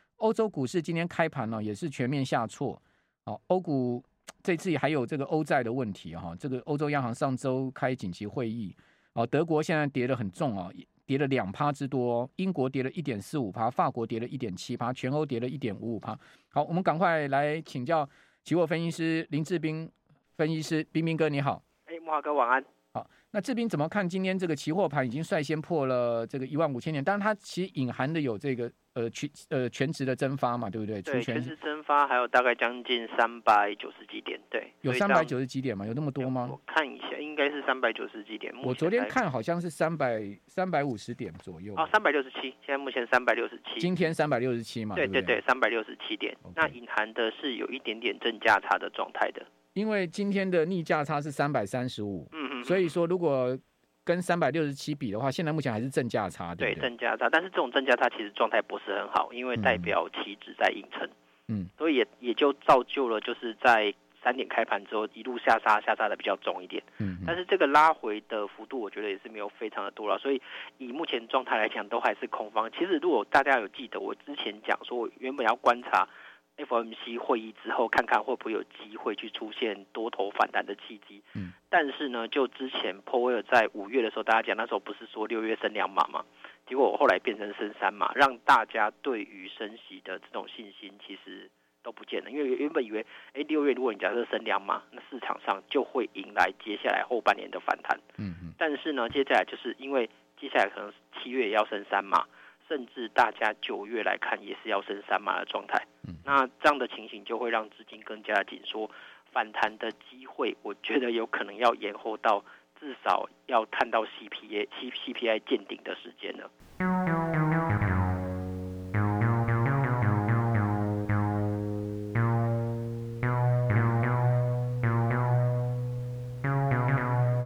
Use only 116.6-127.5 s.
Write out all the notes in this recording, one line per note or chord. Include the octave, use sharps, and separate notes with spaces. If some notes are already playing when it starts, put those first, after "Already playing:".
F#3
E3
D#3
E3
G#2
G#2
F#2
G#2
A#2
A#2
C#3
B2
G#2
A#2
G#2
G#2
A#2
B2
G#2
A#2
B2
A#2
B2
C#3
B2
C#3
B2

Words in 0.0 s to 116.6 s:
欧洲股市今天开盘呢，也是全面下挫，哦，欧股这次还有这个欧债的问题哈，这个欧洲央行上周开紧急会议，哦，德国现在跌得很重啊。跌了两趴之多，英国跌了一点四五趴，法国跌了一点七趴，全欧跌了一点五五趴。好，我们赶快来请教期货分析师林志斌分析师，斌斌哥你好。哎，木华哥晚安。好，那志斌怎么看今天这个期货盘已经率先破了这个一万五千点？当然，它其实隐含的有这个呃全呃全职的蒸发嘛，对不对？对，全职蒸发还有大概将近三百九十几点，对，有三百九十几点吗？有那么多吗？我看一下，应该是三百九十几点。我昨天看好像是三百三百五十点左右。哦，三百六十七，现在目前三百六十七。今天三百六十七嘛？对对对，三百六十七点。那隐含的是有一点点正价差的状态的。因为今天的逆价差是三百三十五，嗯嗯，所以说如果跟三百六十七比的话，现在目前还是正价差，对，对正价差。但是这种正价差其实状态不是很好，因为代表期指在硬撑，嗯，所以也也就造就了就是在三点开盘之后一路下杀，下杀的比较重一点，嗯，但是这个拉回的幅度我觉得也是没有非常的多了，所以以目前状态来讲都还是空方。其实如果大家有记得我之前讲说，我原本要观察。FOMC 会议之后，看看会不会有机会去出现多头反弹的契机。嗯，但是呢，就之前鲍威尔在五月的时候，大家讲那时候不是说六月升两码嘛？结果我后来变成升三码，让大家对于升息的这种信心其实都不见了。因为原本以为，哎，六月如果你假设升两码，那市场上就会迎来接下来后半年的反弹。嗯嗯。但是呢，接下来就是因为接下来可能七月也要升三码。甚至大家九月来看也是要升三码的状态，嗯那这样的情形就会让资金更加紧缩，反弹的机会，我觉得有可能要延后到 至少要看到 CPI C CPI 见顶的时间了。